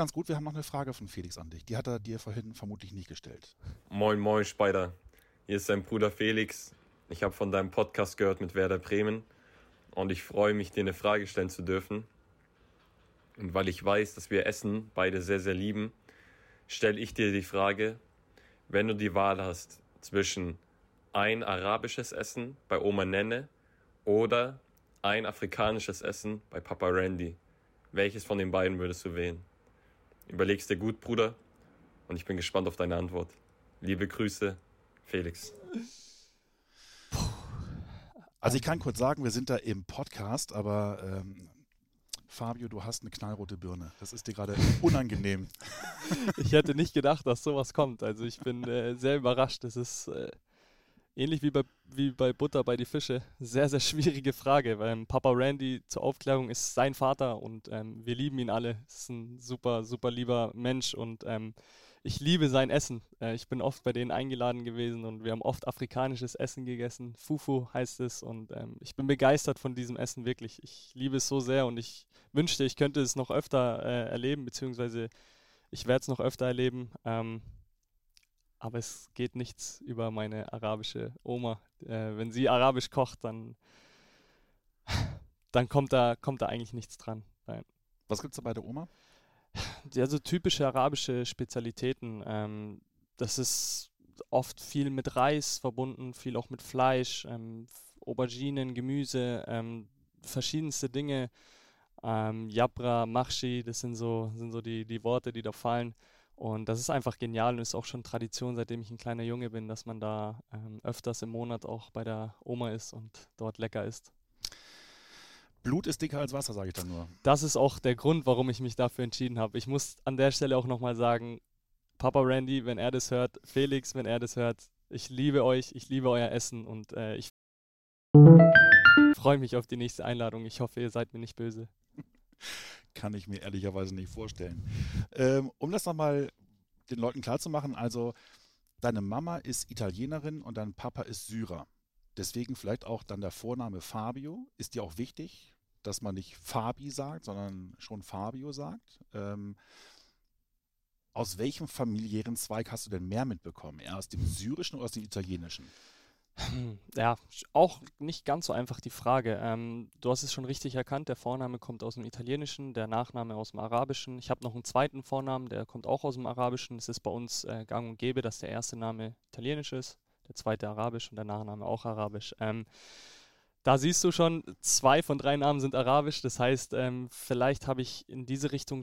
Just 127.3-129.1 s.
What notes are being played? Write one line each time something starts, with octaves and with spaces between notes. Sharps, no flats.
D3
E3
E5
G6
A6
F6
D4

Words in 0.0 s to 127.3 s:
ganz gut. Wir haben noch eine Frage von Felix an dich. Die hat er dir vorhin vermutlich nicht gestellt. Moin, moin, Spider. Hier ist dein Bruder Felix. Ich habe von deinem Podcast gehört mit Werder Bremen und ich freue mich, dir eine Frage stellen zu dürfen. Und weil ich weiß, dass wir Essen beide sehr, sehr lieben, stelle ich dir die Frage, wenn du die Wahl hast zwischen ein arabisches Essen bei Oma Nenne oder ein afrikanisches Essen bei Papa Randy, welches von den beiden würdest du wählen? Überlegst dir gut, Bruder, und ich bin gespannt auf deine Antwort. Liebe Grüße, Felix. Also ich kann kurz sagen, wir sind da im Podcast, aber ähm, Fabio, du hast eine knallrote Birne. Das ist dir gerade unangenehm. ich hätte nicht gedacht, dass sowas kommt. Also ich bin äh, sehr überrascht. Das ist, äh, ähnlich wie bei, wie bei Butter bei die Fische, sehr, sehr schwierige Frage, weil Papa Randy zur Aufklärung ist sein Vater und ähm, wir lieben ihn alle. Ist ein super, super lieber Mensch und ähm, ich liebe sein Essen. Äh, ich bin oft bei denen eingeladen gewesen und wir haben oft afrikanisches Essen gegessen. Fufu heißt es und ähm, ich bin begeistert von diesem Essen wirklich. Ich liebe es so sehr und ich wünschte, ich könnte es noch öfter äh, erleben, beziehungsweise ich werde es noch öfter erleben. Aber es geht nichts über meine arabische Oma. Äh, wenn sie arabisch kocht, dann, dann kommt, da, kommt da eigentlich nichts dran. Nein. Was gibt es da bei der Oma? Ja, so typische arabische Spezialitäten. Ähm, das ist oft viel mit Reis verbunden, viel auch mit Fleisch, ähm, Auberginen, Gemüse, ähm, verschiedenste Dinge. Ähm, Yabra, Machshi, das sind so, sind so die, die Worte, die da fallen. Und das ist einfach genial und ist auch schon Tradition, seitdem ich ein kleiner Junge bin, dass man da ähm, öfters im Monat auch bei der Oma ist und dort lecker isst. Blut ist dicker als Wasser, sage ich dann nur. Das ist auch der Grund, warum ich mich dafür entschieden habe. Ich muss an der Stelle auch nochmal sagen, Papa Randy, wenn er das hört, Felix, wenn er das hört, ich liebe euch, ich liebe euer Essen und äh, ich